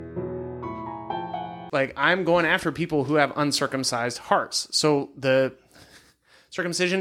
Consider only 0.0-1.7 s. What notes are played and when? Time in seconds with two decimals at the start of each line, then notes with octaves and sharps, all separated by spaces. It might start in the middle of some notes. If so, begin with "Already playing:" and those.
Already playing: E2 B2
0.16 B2 F#3
0.63 A2 B5 C#6
0.86 G#5 A#5
1.10 F3 G5 A5
1.33 F#5 G#5